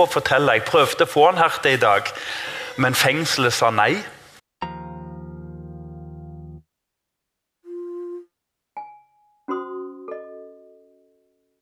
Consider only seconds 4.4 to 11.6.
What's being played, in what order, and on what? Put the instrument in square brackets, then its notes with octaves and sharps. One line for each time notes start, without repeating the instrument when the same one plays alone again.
[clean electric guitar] D#2 F3 A#5
[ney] F4
[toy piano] G#5
C#4 F#4 C5 C6 D#6
A4 D#5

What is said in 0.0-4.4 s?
å fortelle. Jeg prøvde å få han her til i dag, men fengselet sa nei.